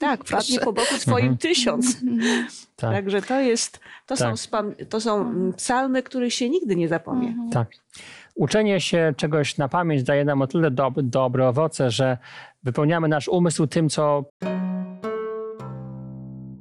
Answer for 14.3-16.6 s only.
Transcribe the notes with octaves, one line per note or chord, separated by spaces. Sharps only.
F#3 D#5
A3
C2